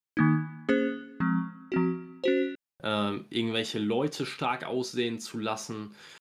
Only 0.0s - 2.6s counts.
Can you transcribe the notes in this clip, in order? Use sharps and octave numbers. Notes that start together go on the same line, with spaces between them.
D#3 A#3 D#4
A#3 C#4 G#4 C5
F3 G#3 C4
F3 C4 F#4
C#4 F#4 C5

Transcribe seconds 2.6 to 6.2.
äh, irgendwelche Leute stark aussehen zu lassen.